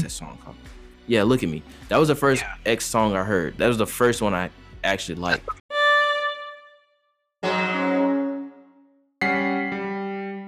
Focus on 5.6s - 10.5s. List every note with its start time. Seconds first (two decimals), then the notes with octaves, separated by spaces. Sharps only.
5.72 D5
7.43 G#2 F#3 G#3
7.74 C#4
9.21 G3 C#4 F#5 B6 C7
9.72 G3